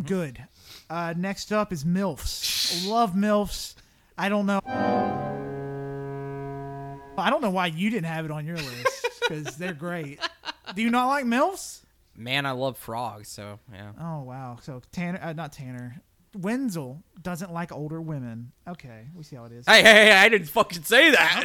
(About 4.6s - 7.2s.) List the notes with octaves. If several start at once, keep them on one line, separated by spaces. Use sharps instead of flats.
G2 A#2 G#3 B3 C4 G5
C#3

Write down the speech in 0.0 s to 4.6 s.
Good. Uh, next up is MILFs. Love MILFs. I don't know.